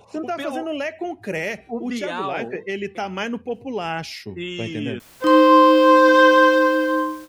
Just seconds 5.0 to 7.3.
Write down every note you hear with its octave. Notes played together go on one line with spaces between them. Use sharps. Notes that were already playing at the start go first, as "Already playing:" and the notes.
D#4 C5 C6